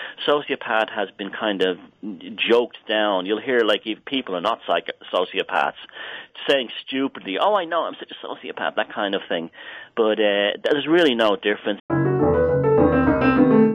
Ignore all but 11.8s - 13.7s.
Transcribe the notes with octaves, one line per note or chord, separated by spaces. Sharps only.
F#1 E4
F#4
E2 D#3 A4
B4
F#1 B4
A4
E2 D#3 B3
C4
C2 D#4
C4
C3 D#3 B3
A3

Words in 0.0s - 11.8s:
Sociopath has been kind of joked down. You'll hear like if people are not psych- sociopaths saying stupidly, "Oh, I know, I'm such a sociopath," that kind of thing. But uh, there's really no difference.